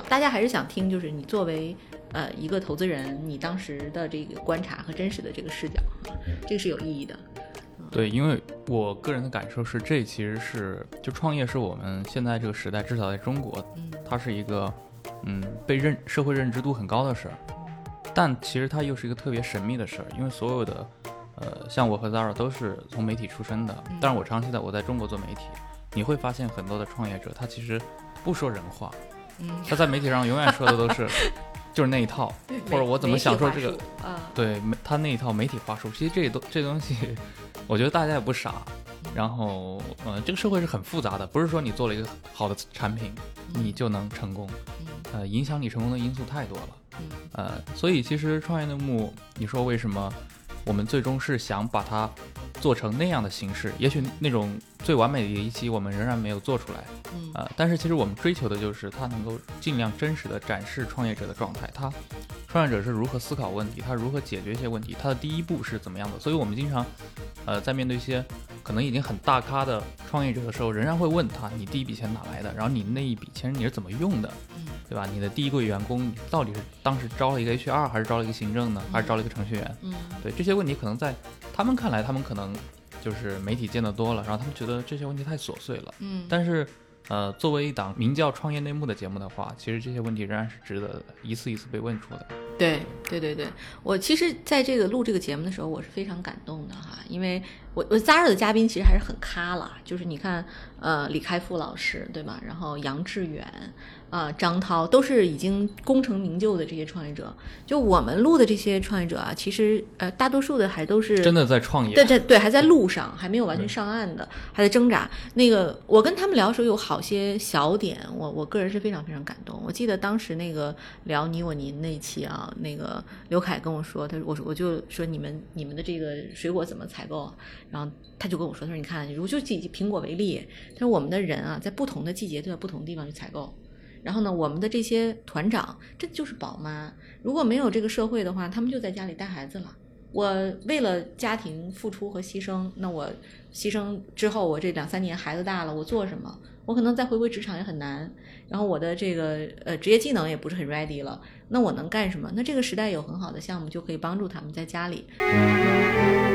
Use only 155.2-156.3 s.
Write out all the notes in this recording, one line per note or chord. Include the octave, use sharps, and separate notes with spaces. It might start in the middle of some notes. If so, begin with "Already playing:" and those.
Already playing: F#4 G#4
G#2 D#3 G#3
A#2 G3 A#3
E2 B2 G#3 G4 A4